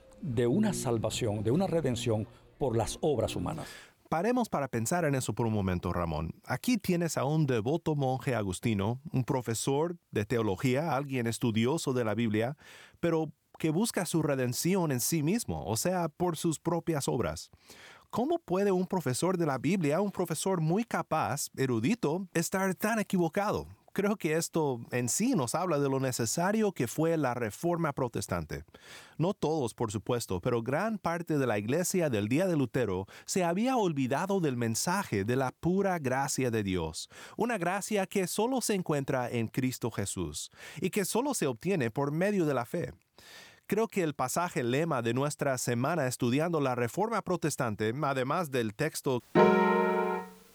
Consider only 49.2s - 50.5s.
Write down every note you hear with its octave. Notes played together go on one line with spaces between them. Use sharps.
F#3 G#3 A4 A#4